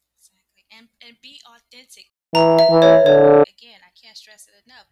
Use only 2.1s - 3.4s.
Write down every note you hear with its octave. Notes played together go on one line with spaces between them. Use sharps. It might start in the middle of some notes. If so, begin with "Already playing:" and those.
E3 A#5
E5
E3
C#5
D3 C#5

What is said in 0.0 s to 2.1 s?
Exactly. And and be authentic.